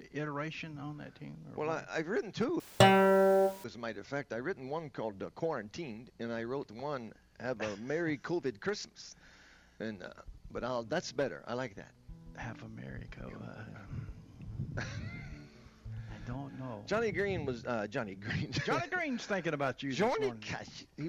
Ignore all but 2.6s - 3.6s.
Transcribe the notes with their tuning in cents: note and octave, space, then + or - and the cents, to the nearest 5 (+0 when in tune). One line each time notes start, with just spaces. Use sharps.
G3 -30